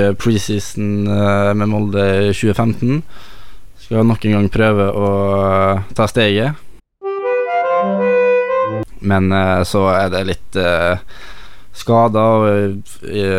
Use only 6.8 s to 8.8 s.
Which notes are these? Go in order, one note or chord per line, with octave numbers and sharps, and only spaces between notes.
G4
B4
F5
C5
G3
B4
C5
A2